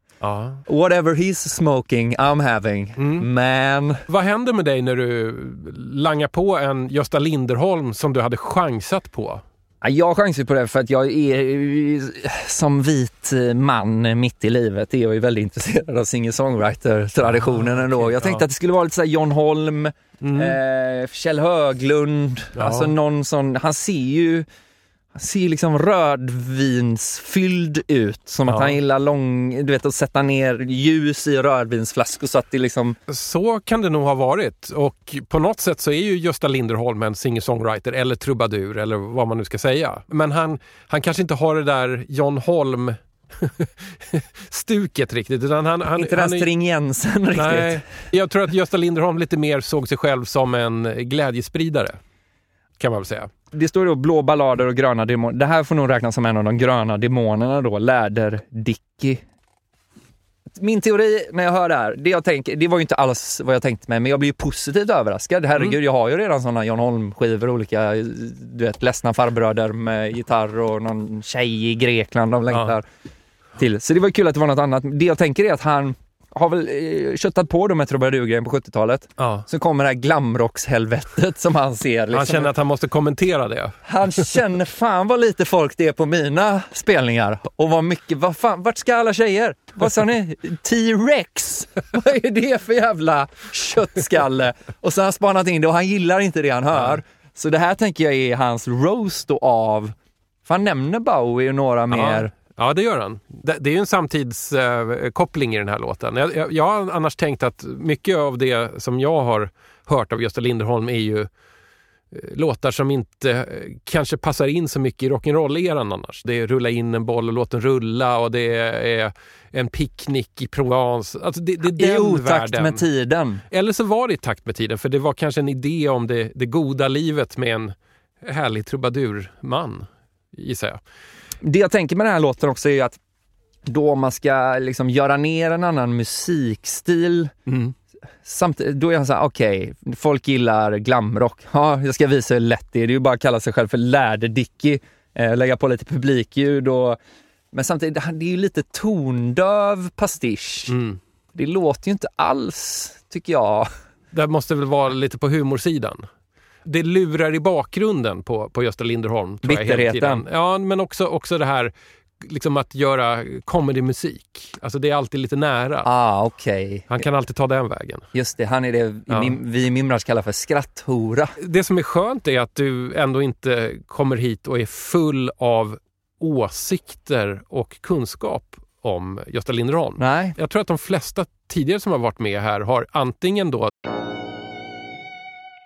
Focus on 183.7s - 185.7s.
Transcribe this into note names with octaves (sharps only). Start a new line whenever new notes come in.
A#1 G#2 F#5